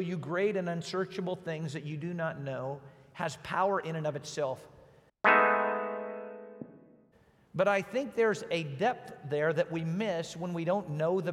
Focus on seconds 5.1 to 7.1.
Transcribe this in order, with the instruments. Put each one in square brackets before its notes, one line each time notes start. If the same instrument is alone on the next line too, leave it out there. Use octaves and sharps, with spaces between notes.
[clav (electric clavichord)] G#3 A3 B3 D#4 E5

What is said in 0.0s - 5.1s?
you great and unsearchable things that you do not know, has power in and of itself.